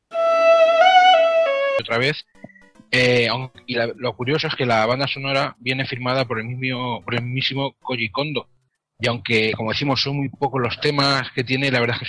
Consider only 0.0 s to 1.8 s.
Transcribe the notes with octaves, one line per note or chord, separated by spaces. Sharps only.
E5
F#5
E5
C#5